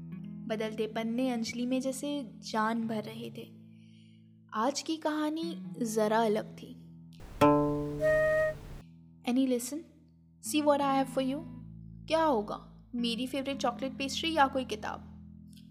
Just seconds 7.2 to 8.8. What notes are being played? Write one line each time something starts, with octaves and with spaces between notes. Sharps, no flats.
D3
D#5